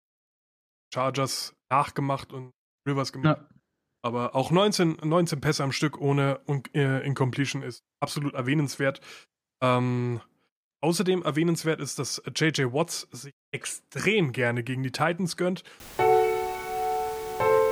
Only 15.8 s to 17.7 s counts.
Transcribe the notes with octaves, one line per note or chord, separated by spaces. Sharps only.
F#4 A4
A4 C5